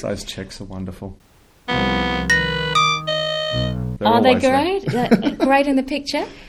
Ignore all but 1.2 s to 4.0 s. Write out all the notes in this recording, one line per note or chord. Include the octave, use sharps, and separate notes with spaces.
C2 F3 B3
D#3 B4 A#6
D6 D#6
D#5
B1